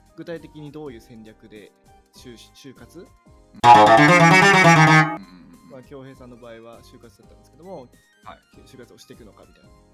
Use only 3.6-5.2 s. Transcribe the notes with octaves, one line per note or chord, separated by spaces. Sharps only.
A#2
G#2
A2
D3
F3
E3
F#3
G3
F#3
E3
D#3
D#3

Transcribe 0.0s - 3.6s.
具体的にどういう戦略で就就活、